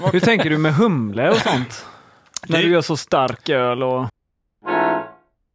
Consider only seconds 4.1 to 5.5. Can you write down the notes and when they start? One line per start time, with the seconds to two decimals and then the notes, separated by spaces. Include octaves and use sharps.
4.65 G#2 E3 A3 C#4 F4